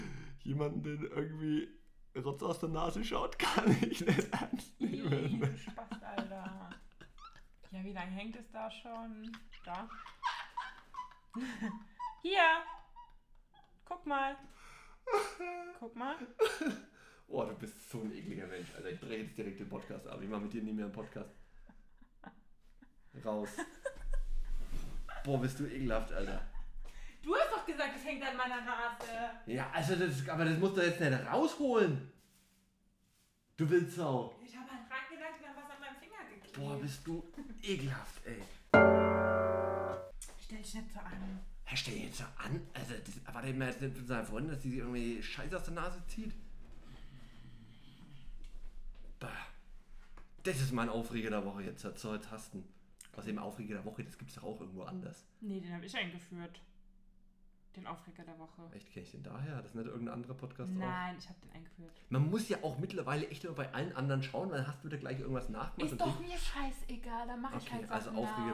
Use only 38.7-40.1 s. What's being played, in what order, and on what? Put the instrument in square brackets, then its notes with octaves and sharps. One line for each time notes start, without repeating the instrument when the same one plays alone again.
[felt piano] F#2 A3 G4 D5 F6 C7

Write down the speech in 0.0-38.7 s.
Jemanden, den irgendwie Rotz aus der Nase schaut, kann ich nicht ernst nehmen. du Spaß, Alter. Ja, wie lange hängt es da schon? Da. Hier. Guck mal. Guck mal. Oh, du bist so ein ekliger Mensch, Alter. Ich drehe jetzt direkt den Podcast ab. Ich mache mit dir nie mehr einen Podcast. Raus. Boah, bist du ekelhaft, Alter. Du hast doch gesagt, es hängt an meiner Nase. Ja, also das, aber das musst du jetzt nicht rausholen. Du willst Sau. Ich habe halt dran gedacht, dann was an meinem Finger geklebt. Boah, bist du ekelhaft, ey.